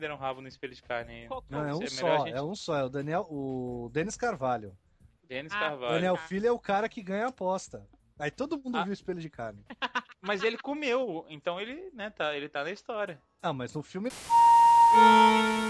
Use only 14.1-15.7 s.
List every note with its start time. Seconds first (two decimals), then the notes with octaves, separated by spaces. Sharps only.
14.30 A#5
14.93 A3 A4 A#4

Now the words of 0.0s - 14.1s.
deram rabo no espelho de carne. Não, é um é só, gente... é um só, é o Daniel, o Denis Carvalho. Denis ah, Carvalho. Daniel Filho é o cara que ganha a aposta. Aí todo mundo ah. viu o espelho de carne. Mas ele comeu, então ele, né, tá, ele tá na história. Ah, mas no filme,